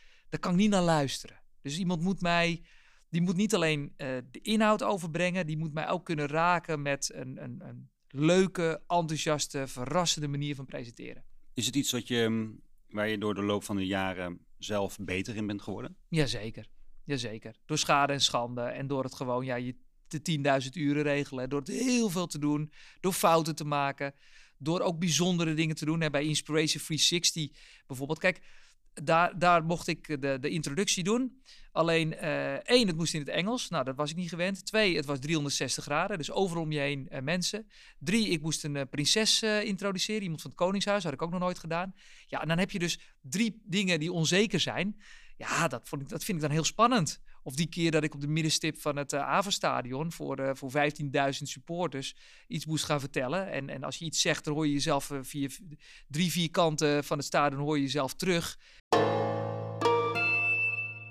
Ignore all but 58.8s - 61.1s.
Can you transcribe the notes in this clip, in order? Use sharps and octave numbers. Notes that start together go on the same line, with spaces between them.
A2 D#3 E3 A3 F4
E4 A#4 D6
F5 E7